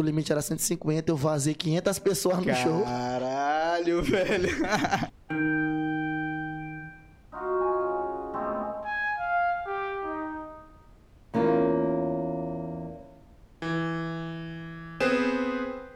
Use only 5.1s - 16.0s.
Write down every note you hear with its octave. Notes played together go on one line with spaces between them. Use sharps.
D#3 G5
D#4 F4 F#4 F5
G#5
C#3
G#3 A3 B3 C4
G#5
F5
G4
D#4
E2 A#3 C#4 F4 G#4
E3
B3 C4 G#4 B4 C5 E7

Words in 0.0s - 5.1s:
O limite era 150, eu vazei 500 pessoas no show. Caralho, velho.